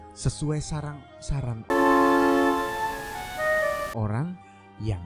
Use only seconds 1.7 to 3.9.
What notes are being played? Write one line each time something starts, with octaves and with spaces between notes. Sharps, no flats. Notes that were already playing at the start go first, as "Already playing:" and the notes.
Already playing: C#4 F4 A4 A5
A5
G#5
F#5
D#5
D5